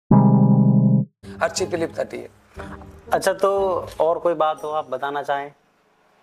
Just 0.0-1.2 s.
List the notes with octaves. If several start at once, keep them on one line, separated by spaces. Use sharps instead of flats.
C3 D#3 G3 G#3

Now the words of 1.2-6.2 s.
अच्छी तिलिप तटी है अच्छा तो और कोई बात हो आप बताना चाहें?